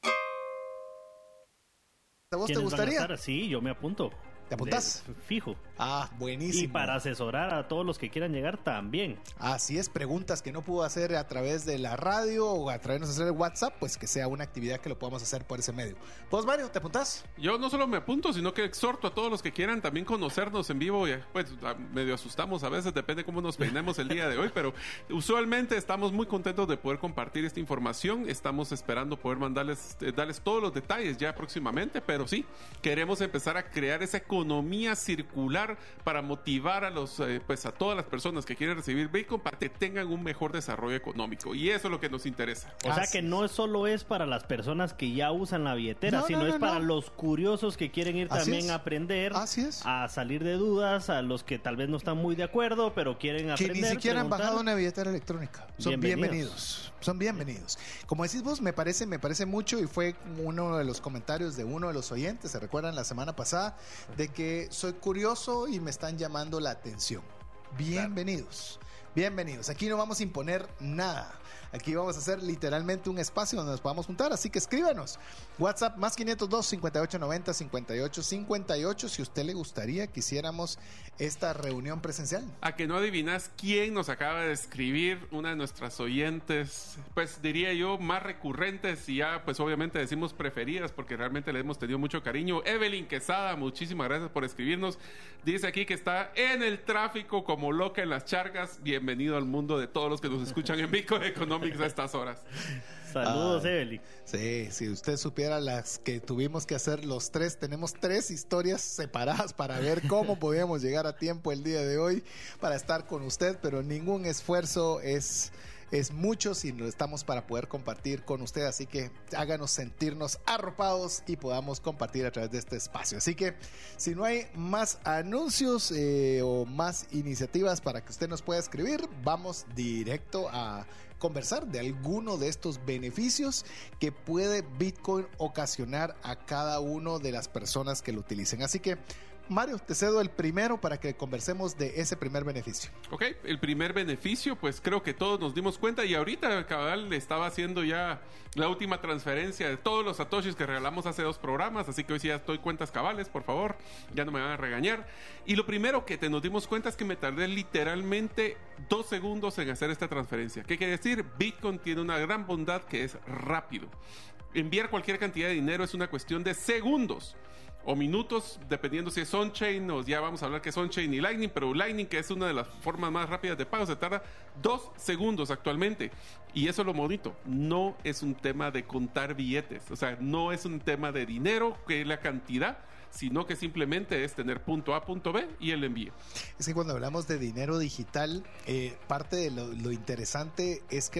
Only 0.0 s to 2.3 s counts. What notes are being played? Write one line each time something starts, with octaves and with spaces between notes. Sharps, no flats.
C5 D#5 C#6 D6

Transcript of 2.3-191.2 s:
¿A vos te gustaría? Sí, yo me apunto. ¿Te apuntás? De- fijo. Ah, buenísimo. Y para asesorar a todos los que quieran llegar también. Así es, preguntas que no pudo hacer a través de la radio o a través de WhatsApp, pues que sea una actividad que lo podamos hacer por ese medio. Pues Mario, ¿te apuntás? Yo no solo me apunto, sino que exhorto a todos los que quieran también conocernos en vivo. Pues a- medio asustamos a veces, depende cómo nos peinemos el día de hoy, pero usualmente estamos muy contentos de poder compartir esta información. Estamos esperando poder mandarles, eh, darles todos los detalles ya próximamente, pero sí, queremos empezar a crear esa economía circular para motivar a los, eh, pues a todas las personas que quieren recibir Bitcoin para que tengan un mejor desarrollo económico. Y eso es lo que nos interesa. O sea que no solo es para las personas que ya usan la billetera, No, sino no, es para no. los curiosos que quieren ir Así también es. a aprender, Así es. a salir de dudas, a los que tal vez no están muy de acuerdo, pero quieren que aprender. ni siquiera han bajado una billetera electrónica. Son Bienvenidos. bienvenidos. Son bienvenidos. Como decís vos, me parece, me parece mucho y fue uno de los comentarios de uno de los oyentes, se recuerdan la semana pasada, de que soy curioso y me están llamando la atención. Bienvenidos. Bienvenidos. Aquí no vamos a imponer nada. Aquí vamos a hacer literalmente un espacio donde nos podamos juntar. Así que escríbanos. WhatsApp más 502 5890 5858 si usted le gustaría que hiciéramos esta reunión presencial. A que no adivinas quién nos acaba de escribir, una de nuestras oyentes, pues diría yo, más recurrentes y ya pues obviamente decimos preferidas porque realmente le hemos tenido mucho cariño. Evelyn Quesada, muchísimas gracias por escribirnos. Dice aquí que está en el tráfico como loca en las charcas. Bienvenido al mundo de todos los que nos escuchan en Bitcoin Economics a estas horas. Saludos, Ah. Evelyn. Sí, si usted supiera las que tuvimos que hacer los tres, tenemos tres historias separadas para ver cómo podíamos llegar a tiempo el día de hoy para estar con usted, pero ningún esfuerzo es, es mucho si no estamos para poder compartir con usted, así que háganos sentirnos arropados y podamos compartir a través de este espacio. Así que si no hay más anuncios eh, o más iniciativas para que usted nos pueda escribir, vamos directo a conversar de alguno de estos beneficios que puede Bitcoin ocasionar a cada uno de las personas que lo utilicen. Así que, Mario, te cedo el primero para que conversemos de ese primer beneficio. Ok, el primer beneficio, pues creo que todos nos dimos cuenta y ahorita cabal estaba haciendo ya la última transferencia de todos los satoshis que regalamos hace dos programas, así que hoy sí ya estoy cuentas cabales, por favor, ya no me van a regañar. Y lo primero que te nos dimos cuenta es que me tardé literalmente dos segundos en hacer esta transferencia. ¿Qué quiere decir? Bitcoin tiene una gran bondad que es rápido. Enviar cualquier cantidad de dinero es una cuestión de segundos o minutos, dependiendo si es on-chain o ya vamos a hablar que es on-chain y Lightning, pero Lightning, que es una de las formas más rápidas de pago, se tarda dos segundos actualmente. Y eso es lo bonito, no es un tema de contar billetes, o sea, no es un tema de dinero, que es la cantidad, sino que simplemente es tener punto A, punto B y el envío. Es que cuando hablamos de dinero digital, eh, parte de lo, lo interesante es que